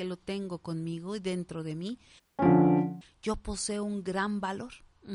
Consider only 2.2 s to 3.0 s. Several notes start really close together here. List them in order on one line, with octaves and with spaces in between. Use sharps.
C#4 F3 D3